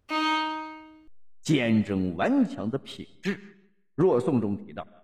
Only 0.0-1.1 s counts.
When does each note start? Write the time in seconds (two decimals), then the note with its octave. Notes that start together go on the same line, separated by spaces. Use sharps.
0.10 D#4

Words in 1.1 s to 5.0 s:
坚贞顽强的品质。《若颂》中提到，